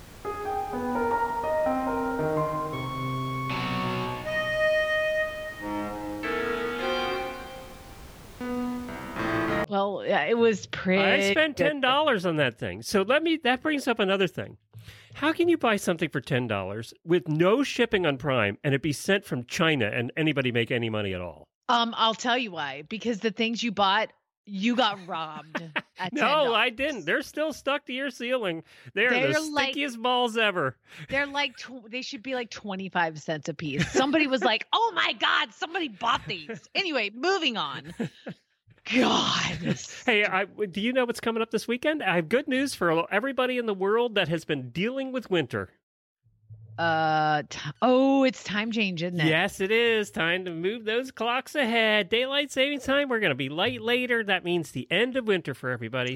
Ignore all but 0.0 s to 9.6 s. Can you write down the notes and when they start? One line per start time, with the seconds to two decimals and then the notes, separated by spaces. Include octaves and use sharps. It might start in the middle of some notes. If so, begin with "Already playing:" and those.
0.25 G#4
0.45 G5
0.73 B3
0.95 A#4
1.11 A#5
1.44 D#5
1.66 C4
1.87 A#4
2.19 D#3
2.37 C6
2.73 C3 C#6
3.51 B2 F#3
4.26 D#5
5.59 G#2
6.23 A3 B3 C#4 E4 A4 A#4
6.79 F4 F#4 C5 G5
8.41 B3
8.88 C2
9.16 A#1 A2
9.48 C#2 A3 D#5 A#6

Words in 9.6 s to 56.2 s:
Well, yeah, it was pretty. I spent ten dollars on that thing. So let me. That brings up another thing. How can you buy something for ten dollars with no shipping on Prime and it be sent from China and anybody make any money at all? Um, I'll tell you why. Because the things you bought, you got robbed. At No, $10. I didn't. They're still stuck to your ceiling. They're, They're the like- stickiest balls ever. They're like tw- they should be like twenty five cents a piece. Somebody was like, "Oh my god, somebody bought these." Anyway, moving on. God, Hey, I, do you know what's coming up this weekend? I have good news for everybody in the world that has been dealing with winter. Uh, t- oh, it's time change, isn't it? Yes, it is time to move those clocks ahead. Daylight savings time. We're going to be light later. That means the end of winter for everybody.